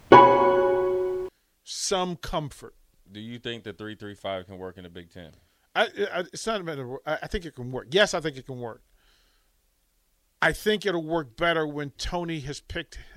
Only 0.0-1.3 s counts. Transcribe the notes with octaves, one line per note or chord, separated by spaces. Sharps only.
F#4 C#5 G#5 B5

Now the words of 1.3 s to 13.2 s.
some comfort Do you think the three three five can work in the Big Ten? I, I, it's not a matter. Of, I think it can work. Yes, I think it can work. I think it'll work better when Tony has picked